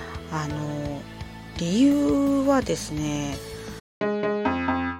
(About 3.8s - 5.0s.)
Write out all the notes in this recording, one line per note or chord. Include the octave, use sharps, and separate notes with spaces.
G#3
G#3
F2
F2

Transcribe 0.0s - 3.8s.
あの理由はですね